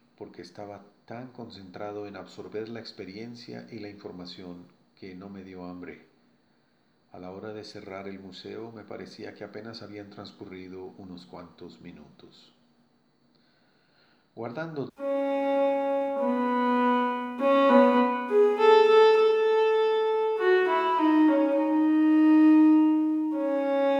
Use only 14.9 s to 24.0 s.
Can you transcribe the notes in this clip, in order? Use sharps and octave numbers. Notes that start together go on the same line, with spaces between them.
C#4
B3
C#4
B3
G#4
A4
A4
A4
F#4
E4
D#4
C#4
D#4
C#4